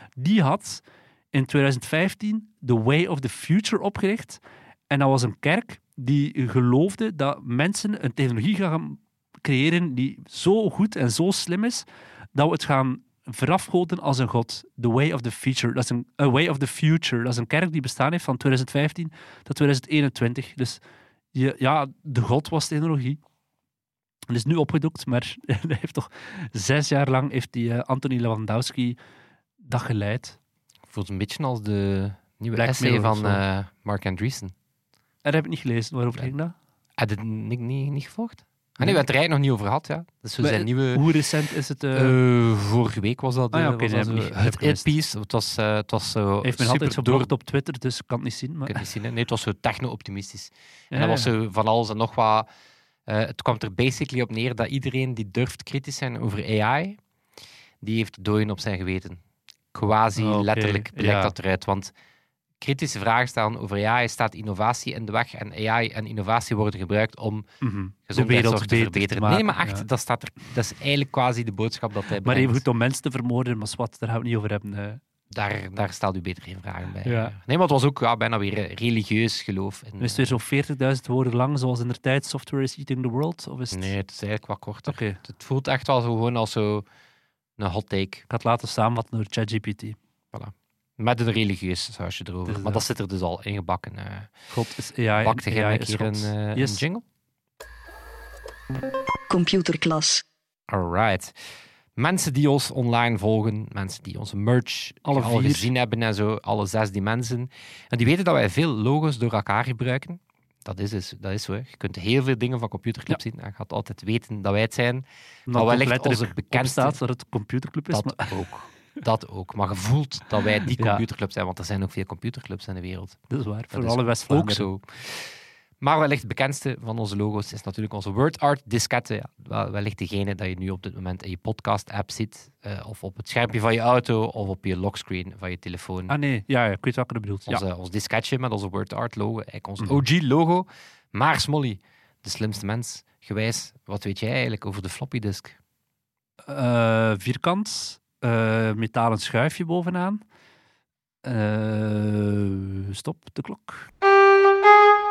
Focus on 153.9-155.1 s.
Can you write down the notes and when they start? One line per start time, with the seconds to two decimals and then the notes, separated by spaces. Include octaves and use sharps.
154.02 G4
154.63 G#4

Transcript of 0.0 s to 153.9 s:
Die had in 2015 The Way of the Future opgericht. En dat was een kerk die geloofde dat mensen een technologie gaan creëren die zo goed en zo slim is, dat we het gaan verafgoden als een god. The Way of the Future. Dat is een Way of the Future. Dat is een kerk die bestaan heeft van 2015 tot 2021. Dus je, ja, de god was technologie. Het is nu opgedoekt, maar hij heeft toch zes jaar lang heeft die uh, Anthony Lewandowski dat geleid. Voelt een beetje als de nieuwe Black essay van uh, Mark Andreessen. Dat heb ik niet gelezen. Waarover ging dat? Heb je het niet, niet, niet gevolgd? Ah, nee, we hebben het er nog niet over gehad. Ja. Zo zijn nieuwe... Hoe recent is het? Uh... Uh, vorige week was dat, ah, ja, okay, was dat zo, het earpiece. Het was, uh, het was zo Heeft men altijd geblogd op Twitter, dus ik kan het niet zien. Maar... Ik kan het niet zien. Hè? Nee, het was zo techno-optimistisch. En dat was zo van alles en nog wat... het kwam er basically op neer dat iedereen die durft kritisch zijn over AI, die heeft dooien op zijn geweten. Quasi okay. letterlijk blijkt ja. dat eruit, want kritische vragen stellen over AI staat innovatie in de weg en AI en innovatie worden gebruikt om mm -hmm. gezondheidszorg te verbeteren. Te nee, maar echt, ja. dat, staat er, dat is eigenlijk quasi de boodschap dat hij Maar even goed om mensen te vermoorden, maar wat, daar gaan we het niet over hebben. Hè. Daar, daar stelt u beter geen vragen bij. Ja. Nee, maar het was ook ja, bijna weer religieus geloof. In, is het weer zo'n 40.000 woorden lang, zoals in de tijd Software is Eating the World? Of is het... Nee, het is eigenlijk wat korter. Okay. Het voelt echt wel zo gewoon als zo een hot take. Ik had laten samenvatten door ChatGPT. Voilà. Met een religieus sausje erover. Dus maar dat zit er dus al ingebakken. Uh, God is AI. Bakte jij een keer een, uh, yes. een jingle? Computerklas. Alright. Mensen die ons online volgen, mensen die onze merch alle al gezien hebben en zo, alle zes die mensen. En die weten dat wij veel logo's door elkaar gebruiken. Dat is, dus, dat is zo. Je kunt heel veel dingen van Computerclub ja. zien. En je gaat altijd weten dat wij het zijn. Dat wellicht onze bekendste... staat dat het Computerclub is. Dat maar... ook. Dat ook. Maar je voelt dat wij die computerclub zijn, want er zijn ook veel computerclubs in de wereld. Dat is waar. Voor alle West-Vlaanderen. Ook zo. Maar wellicht het bekendste van onze logo's is natuurlijk onze WordArt disketten. Ja, wel- wellicht degene dat je nu op dit moment in je podcast-app ziet. eh, of op het schermpje van je auto, of op je lockscreen van je telefoon. Ah nee, ja, ja, ik weet welke je bedoelt. Ja. Ons disketje met onze WordArt logo, eigenlijk ons Mhm. OG-logo. Maar Smolly, de slimste mens, gewijs, wat weet jij eigenlijk over de floppy disk? Eh, vierkant, eh, metalen schuifje bovenaan. Eh, stop de klok.